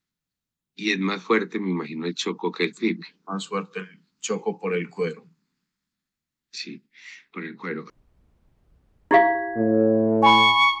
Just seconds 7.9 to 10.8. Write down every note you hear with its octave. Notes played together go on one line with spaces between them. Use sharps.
E4 G4 F5 G#6
A2
G#5 B5 C#6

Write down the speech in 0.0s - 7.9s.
Y es más fuerte, me imagino, el choco que el creepy. Más suerte el choco por el cuero. Sí, por el cuero.